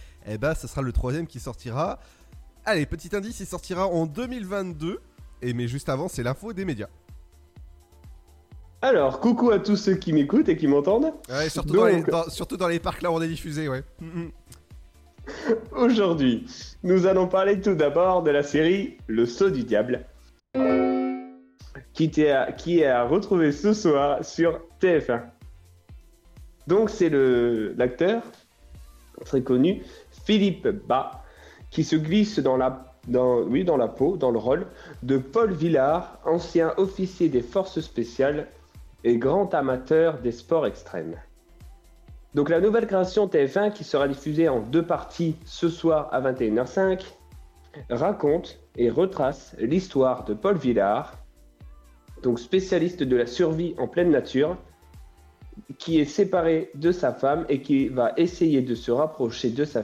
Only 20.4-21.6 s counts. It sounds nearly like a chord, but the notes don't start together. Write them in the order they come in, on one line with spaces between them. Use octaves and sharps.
C4 D#5 A4 F#4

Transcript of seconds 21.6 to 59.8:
qui, est à retrouver ce soir sur TF1. Donc, c'est l'acteur très connu, Philippe Bas, qui se glisse dans la, dans la peau, dans le rôle de Paul Villard, ancien officier des forces spéciales et grand amateur des sports extrêmes. Donc la nouvelle création TF1 qui sera diffusée en deux parties ce soir à 21h05 raconte et retrace l'histoire de Paul Villard, donc spécialiste de la survie en pleine nature, qui est séparé de sa femme et qui va essayer de se rapprocher de sa